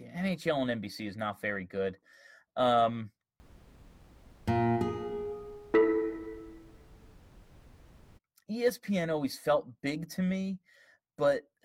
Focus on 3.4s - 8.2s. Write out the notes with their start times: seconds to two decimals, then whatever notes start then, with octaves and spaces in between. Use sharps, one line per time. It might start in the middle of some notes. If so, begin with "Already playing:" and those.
4.47 A#2
4.81 G#4
5.74 E4 A4 B6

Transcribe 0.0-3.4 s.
Yeah, NHL and NBC is not very good. Um,